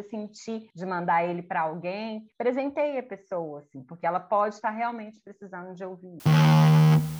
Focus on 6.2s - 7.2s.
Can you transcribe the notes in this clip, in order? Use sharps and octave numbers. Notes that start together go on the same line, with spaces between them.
D#2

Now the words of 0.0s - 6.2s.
sentir de mandar ele para alguém, presenteie a pessoa, assim, porque ela pode estar realmente precisando de ouvir